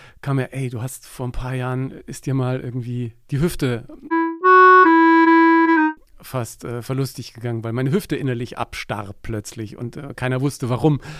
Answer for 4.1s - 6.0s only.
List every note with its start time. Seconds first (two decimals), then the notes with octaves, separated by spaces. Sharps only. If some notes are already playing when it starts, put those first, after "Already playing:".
Already playing: E4
4.44 F#4
4.85 E4
5.26 E4
5.67 E4
5.77 D#4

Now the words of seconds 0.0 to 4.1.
kam mir, ey, du hast vor ein paar Jahren, ist dir mal irgendwie die Hüfte